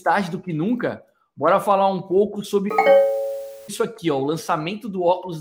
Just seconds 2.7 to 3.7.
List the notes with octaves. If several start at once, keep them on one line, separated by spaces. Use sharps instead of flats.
A4
G5
C#5